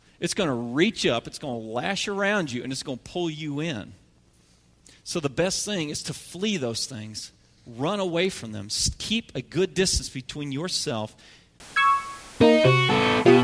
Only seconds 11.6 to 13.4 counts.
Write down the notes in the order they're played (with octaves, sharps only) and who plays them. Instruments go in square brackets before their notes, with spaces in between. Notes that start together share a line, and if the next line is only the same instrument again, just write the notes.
[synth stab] C#6 E6 G#6
[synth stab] A#3 [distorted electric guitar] D#4
[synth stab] C3 [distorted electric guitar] F#4
[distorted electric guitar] B3 A4
[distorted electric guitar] B2 [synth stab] F4 G4 D#6